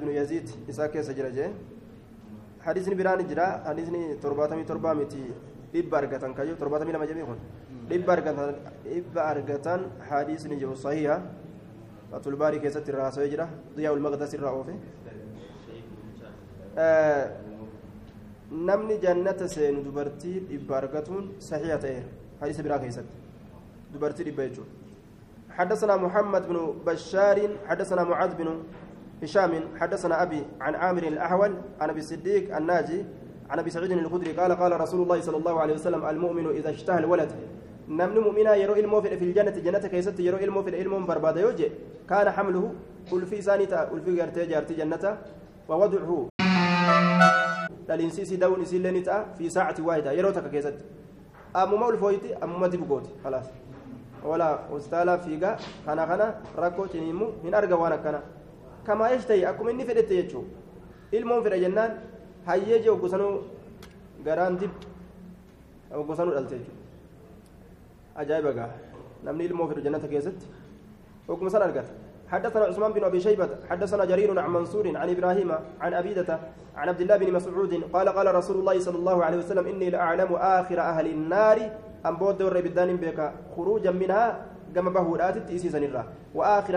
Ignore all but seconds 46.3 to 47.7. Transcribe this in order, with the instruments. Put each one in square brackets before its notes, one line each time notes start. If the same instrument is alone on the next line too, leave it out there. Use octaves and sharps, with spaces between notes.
[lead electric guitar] F#3
F3
[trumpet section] D5 E5
E5 F#5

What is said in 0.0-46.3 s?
بن يزيد إساء كيس جرجي حديثني بران جرا حديثني ترباتمي تربامتي kayyoo torbaatamii lama jedhee kun dhibba argatan hadiisni jiru sahiha fatul baarii keessatti irraa haasawee jira diyaa ulmaqdas irraa oofe namni jannata seenu dubartii dhibba argatuun sahiha ta'eera hadiisa biraa keessatti dubartii dhibba jechuudha حدثنا محمد بن بشار حدثنا معاذ بن هشام حدثنا أبي عن عامر الأحول عن أبي الصديق الناجي عن ابي سعيد الخدري قال قال رسول الله صلى الله عليه وسلم المؤمن اذا اشتهى الولد نمن مؤمنا يرو علمه في الجنه جنة كيست يرو علمه في العلم برباد يوجي كان حمله قل في سانتا قل في جارتي جارتي جنة ووضعه